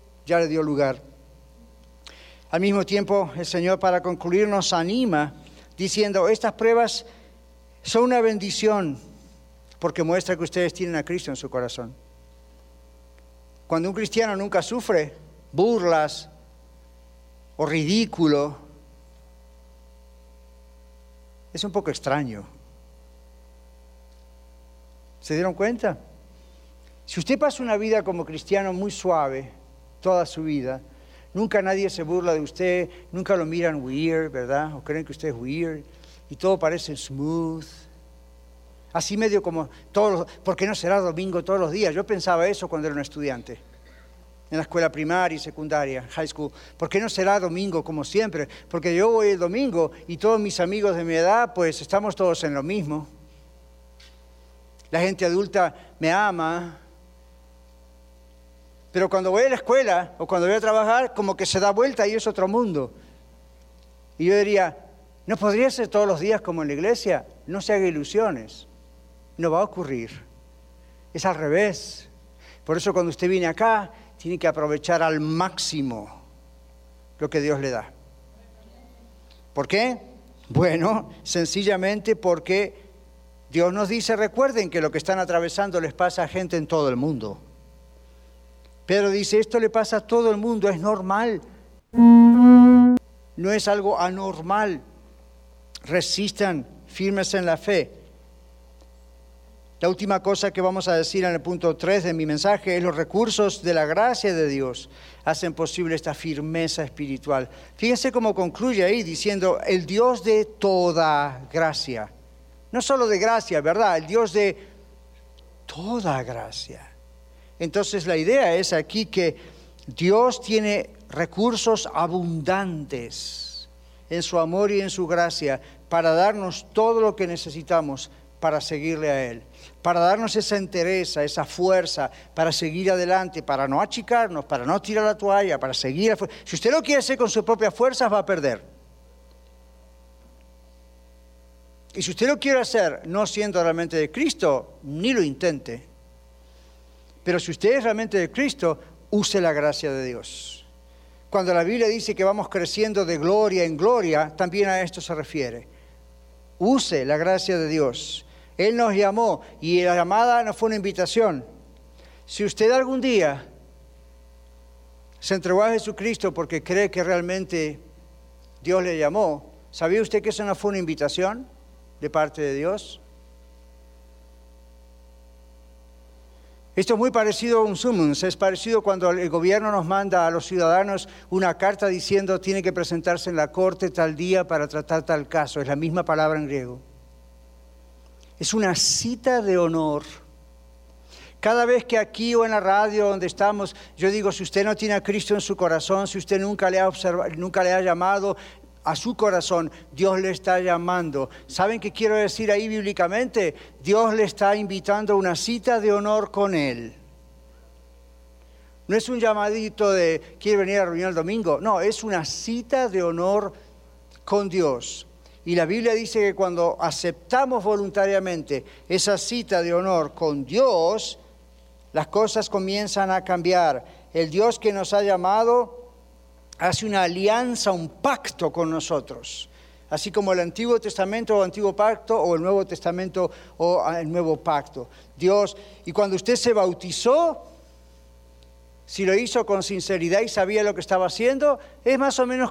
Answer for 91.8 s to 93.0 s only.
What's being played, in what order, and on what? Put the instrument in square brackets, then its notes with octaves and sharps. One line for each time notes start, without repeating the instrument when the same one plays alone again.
[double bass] A#3
B3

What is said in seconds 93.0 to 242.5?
no es algo anormal. Resistan firmes en la fe. La última cosa que vamos a decir en el punto 3 de mi mensaje es los recursos de la gracia de Dios hacen posible esta firmeza espiritual. Fíjense cómo concluye ahí diciendo el Dios de toda gracia. No solo de gracia, ¿verdad? El Dios de toda gracia. Entonces la idea es aquí que Dios tiene recursos abundantes en su amor y en su gracia para darnos todo lo que necesitamos para seguirle a Él para darnos esa entereza, esa fuerza, para seguir adelante, para no achicarnos, para no tirar la toalla, para seguir. Si usted lo quiere hacer con sus propias fuerzas, va a perder. Y si usted lo quiere hacer no siendo realmente de Cristo, ni lo intente. Pero si usted es realmente de Cristo, use la gracia de Dios. Cuando la Biblia dice que vamos creciendo de gloria en gloria, también a esto se refiere. Use la gracia de Dios. Él nos llamó y la llamada no fue una invitación. Si usted algún día se entregó a Jesucristo porque cree que realmente Dios le llamó, ¿sabía usted que eso no fue una invitación de parte de Dios? Esto es muy parecido a un summons, es parecido cuando el gobierno nos manda a los ciudadanos una carta diciendo tiene que presentarse en la corte tal día para tratar tal caso, es la misma palabra en griego. Es una cita de honor. Cada vez que aquí o en la radio donde estamos, yo digo, si usted no tiene a Cristo en su corazón, si usted nunca le ha, observado, nunca le ha llamado a su corazón, Dios le está llamando. ¿Saben qué quiero decir ahí bíblicamente? Dios le está invitando a una cita de honor con Él. No es un llamadito de, ¿quiere venir a la reunión el domingo? No, es una cita de honor con Dios. Y la Biblia dice que cuando aceptamos voluntariamente esa cita de honor con Dios, las cosas comienzan a cambiar. El Dios que nos ha llamado hace una alianza, un pacto con nosotros. Así como el Antiguo Testamento o Antiguo Pacto o el Nuevo Testamento o el Nuevo Pacto. Dios, y cuando usted se bautizó, si lo hizo con sinceridad y sabía lo que estaba haciendo, es más o menos